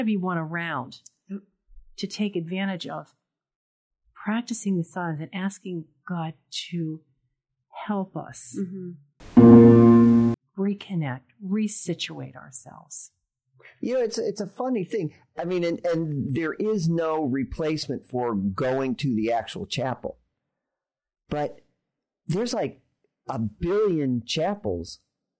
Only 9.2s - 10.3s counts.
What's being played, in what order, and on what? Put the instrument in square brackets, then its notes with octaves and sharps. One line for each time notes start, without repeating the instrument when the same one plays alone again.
[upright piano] A#2